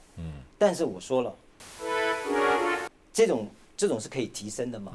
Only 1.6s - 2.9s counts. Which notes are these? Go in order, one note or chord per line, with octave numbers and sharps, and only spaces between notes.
E4 A4 B4
C#4 D4 F#4 G#4 A#4
F4 F#4 A4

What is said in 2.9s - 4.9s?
这种这种是可以提升的嘛？